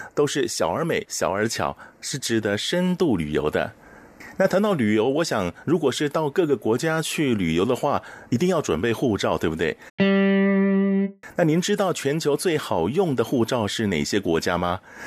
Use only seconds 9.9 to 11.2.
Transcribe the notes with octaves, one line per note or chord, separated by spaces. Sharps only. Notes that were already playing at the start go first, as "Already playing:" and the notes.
G3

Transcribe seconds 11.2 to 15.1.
那您知道全球最好用的护照是哪些国家吗？